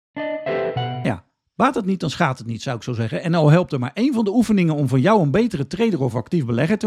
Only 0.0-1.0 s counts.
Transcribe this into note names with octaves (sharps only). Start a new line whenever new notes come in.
D4 D5 D#5
G4 A4 B4 C5 E5
B2 F#5